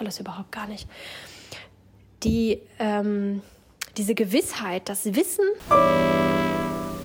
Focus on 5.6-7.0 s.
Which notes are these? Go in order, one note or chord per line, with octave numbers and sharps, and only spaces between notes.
E2 G2 E4 C#5 D5 D6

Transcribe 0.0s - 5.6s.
alles überhaupt gar nicht. Die ähm, diese Gewissheit, das Wissen,